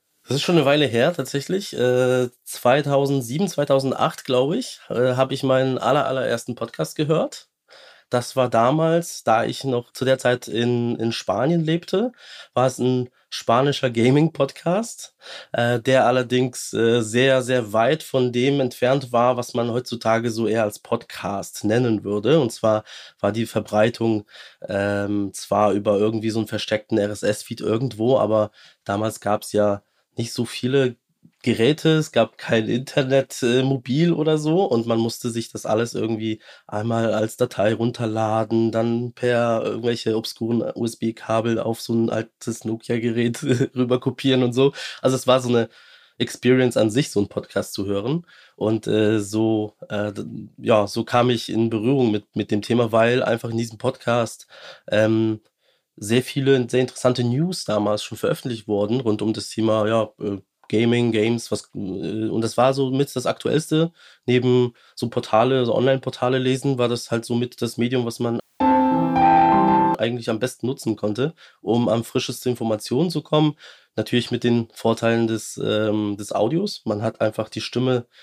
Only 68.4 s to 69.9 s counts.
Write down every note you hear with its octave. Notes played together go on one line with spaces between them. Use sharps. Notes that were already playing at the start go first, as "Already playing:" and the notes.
C4 A5
E3
G5
E4 A5
A5
G3 C6
A5